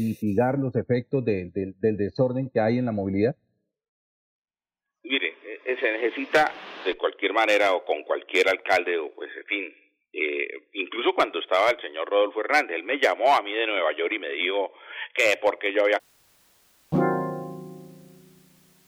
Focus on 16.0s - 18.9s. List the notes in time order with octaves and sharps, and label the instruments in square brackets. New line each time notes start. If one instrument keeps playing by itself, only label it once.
[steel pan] D#3 F#3 C4 F4